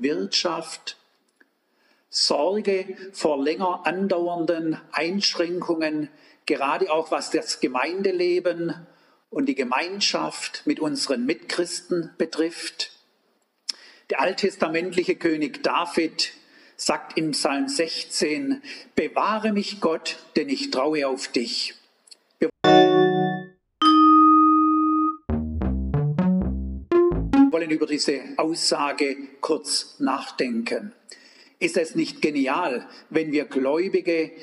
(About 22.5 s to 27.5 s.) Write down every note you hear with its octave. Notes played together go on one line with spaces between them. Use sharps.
D#3 F#3 F#4 A6
D#4 D#6
D#2
C2
D3
F#3
C2
F4
A1
C#4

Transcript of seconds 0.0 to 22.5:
Wirtschaft, Sorge vor länger andauernden Einschränkungen, gerade auch was das Gemeindeleben und die Gemeinschaft mit unseren Mitchristen betrifft. Der alttestamentliche König David sagt in Psalm 16, Bewahre mich Gott, denn ich traue auf dich. Wir